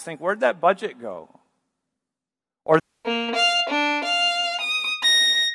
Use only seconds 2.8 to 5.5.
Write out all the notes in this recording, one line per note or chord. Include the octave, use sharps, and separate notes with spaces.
A#3
F5
D4
F5
D#6
A#6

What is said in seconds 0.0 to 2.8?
think where'd that budget go? Or